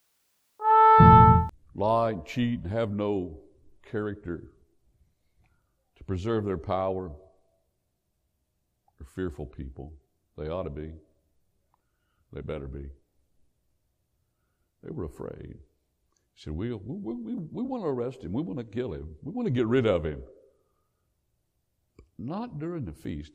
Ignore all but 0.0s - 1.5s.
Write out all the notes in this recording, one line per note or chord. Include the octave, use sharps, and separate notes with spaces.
A4
E1 A2 F3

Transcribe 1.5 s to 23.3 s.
lie, and cheat, and have no character to preserve their power are fearful people. They ought to be. They better be. They were afraid. He said, we, we, we, we want to arrest him. We want to kill him. We want to get rid of him. Not during the feast.